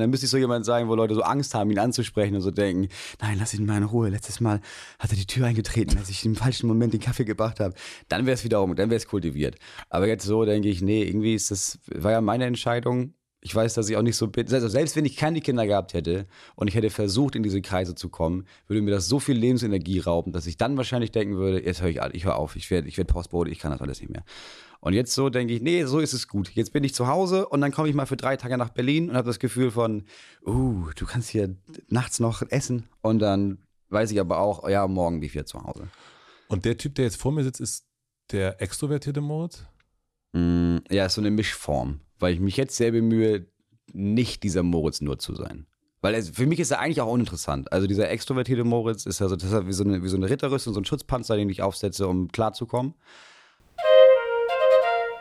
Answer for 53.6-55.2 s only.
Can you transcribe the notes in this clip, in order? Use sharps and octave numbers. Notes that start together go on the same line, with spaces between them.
F5
C5 D#5
A#4
C5 F5
D#5
D#5
A#4 F5